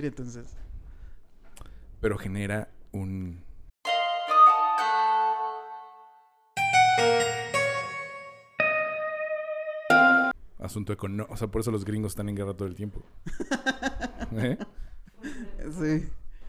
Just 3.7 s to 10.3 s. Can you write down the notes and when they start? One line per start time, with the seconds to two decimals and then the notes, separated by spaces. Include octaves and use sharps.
3.85 D#5 F5 C6
4.27 D#4 D5 D#5 D#6
4.46 F#5 G#5 A5
4.78 A3 A4 F#5 G6
6.57 G5
6.73 F#5
6.98 A#3
7.20 A#5
7.54 C#5
8.60 D#5
9.90 C4 F5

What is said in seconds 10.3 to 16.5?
asunto económico. O sea, por eso los gringos están en guerra todo el tiempo. ¿Eh? Sí.